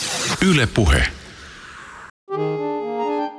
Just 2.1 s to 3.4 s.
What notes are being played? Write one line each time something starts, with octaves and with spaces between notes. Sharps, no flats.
G4
D#3 G#4
D4
A#3
A#5
D4
G#5
G5